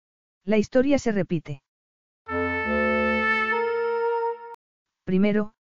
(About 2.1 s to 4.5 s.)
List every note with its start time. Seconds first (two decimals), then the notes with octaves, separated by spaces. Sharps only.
2.29 F2 A4
2.63 D2
3.52 A#4